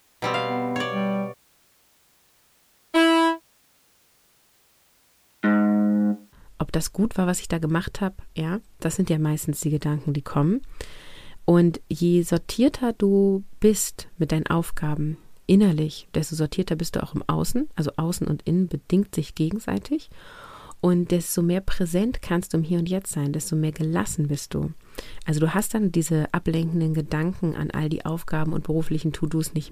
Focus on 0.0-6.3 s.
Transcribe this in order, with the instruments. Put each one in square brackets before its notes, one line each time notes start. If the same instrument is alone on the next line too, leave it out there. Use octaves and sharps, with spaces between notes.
[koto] B2 G3 C4
F5
[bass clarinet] B3
[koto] C#5 D5
[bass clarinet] G3
[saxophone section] E4
[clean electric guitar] G#2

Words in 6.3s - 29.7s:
ob das gut war, was ich da gemacht habe. Ja, das sind ja meistens die Gedanken, die kommen. Und je sortierter du bist mit deinen Aufgaben innerlich, desto sortierter bist du auch im Außen. Also Außen und Innen bedingt sich gegenseitig. Und desto mehr präsent kannst du im Hier und Jetzt sein, desto mehr gelassen bist du. Also du hast dann diese ablenkenden Gedanken an all die Aufgaben und beruflichen To-Dos nicht